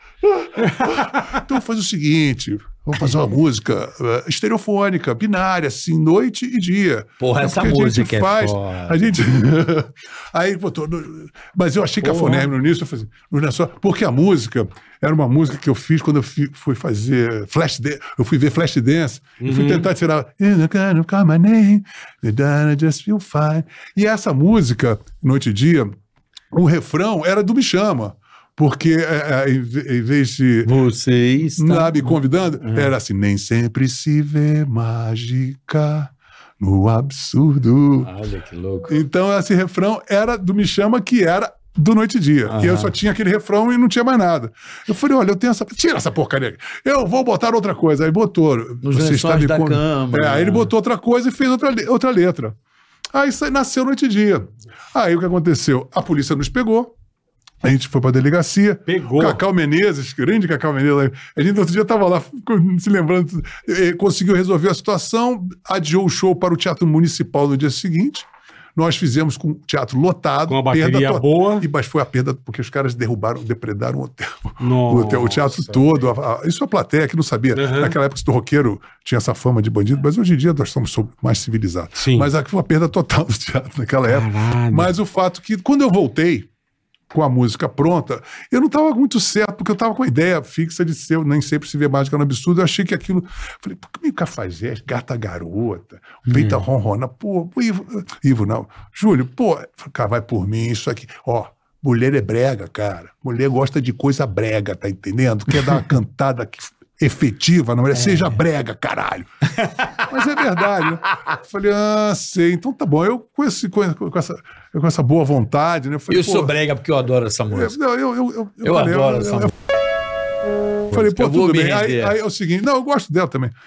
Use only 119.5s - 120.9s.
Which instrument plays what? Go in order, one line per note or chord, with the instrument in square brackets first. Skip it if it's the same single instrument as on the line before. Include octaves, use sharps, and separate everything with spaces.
[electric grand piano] C#5 E5
[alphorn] G#3